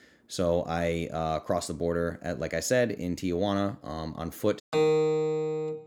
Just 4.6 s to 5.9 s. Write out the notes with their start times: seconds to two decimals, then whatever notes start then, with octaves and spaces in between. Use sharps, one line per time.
4.73 D#3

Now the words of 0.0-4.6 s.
So I uh, crossed the border, at, like I said, in Tijuana um, on foot,